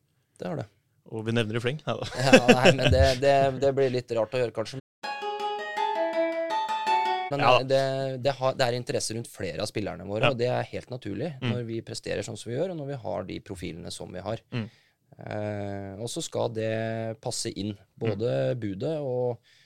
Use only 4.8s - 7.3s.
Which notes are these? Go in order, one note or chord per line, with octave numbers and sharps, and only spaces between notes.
C#5 G#5
G#4
G#4
D#5
G#4 A5
E4
E4
E4
D#5 A5
D#5 A5
F#4 A5
F#4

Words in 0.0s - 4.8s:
det har det. Og vi nevner i fleng. Ja, nei, men det, det, det blir litt rart å gjøre, kanskje.